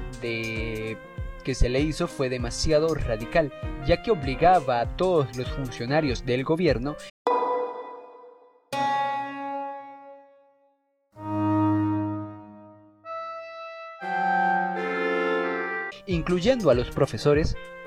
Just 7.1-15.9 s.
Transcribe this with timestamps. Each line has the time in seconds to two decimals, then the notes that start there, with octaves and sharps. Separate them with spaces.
7.27 B4
8.73 C#4
11.17 G#2 D#4
13.05 E5
14.00 F3 F#3 G5
14.76 F#2 C4 F4 A4
15.43 G4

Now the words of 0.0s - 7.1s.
de que se le hizo fue demasiado radical, ya que obligaba a todos los funcionarios del gobierno,